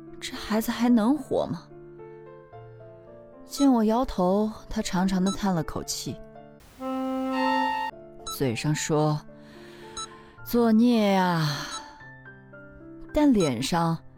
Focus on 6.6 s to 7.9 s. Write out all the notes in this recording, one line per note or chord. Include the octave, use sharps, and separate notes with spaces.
C4
A5 A#5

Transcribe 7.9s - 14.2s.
嘴上说：“作孽呀。”但脸上